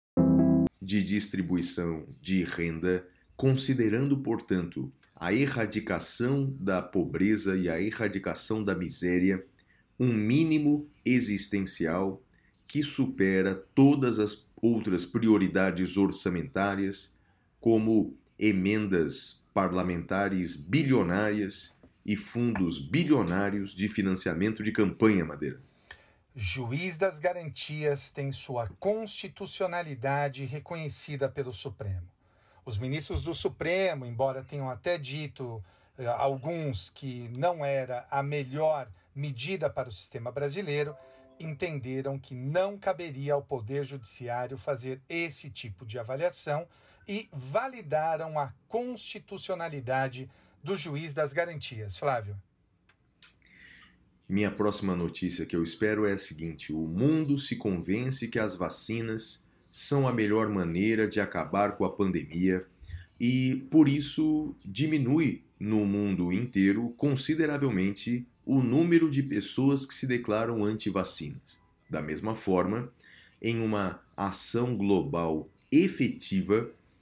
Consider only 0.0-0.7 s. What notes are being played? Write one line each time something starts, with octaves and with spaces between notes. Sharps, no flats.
F2 E3 G3 C4
E4